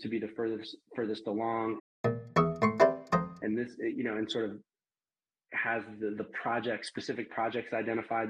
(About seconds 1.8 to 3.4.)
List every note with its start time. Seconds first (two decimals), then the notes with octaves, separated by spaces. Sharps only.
2.05 A#2
2.36 E2 E4 E5 C#6 D#6
2.62 A2 C6 C#6
2.80 C4 E4 G4 B4 C5 D5
3.12 F2 C5 A#5 D#6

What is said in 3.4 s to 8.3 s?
and this you know, and sort of has the the project specific projects identified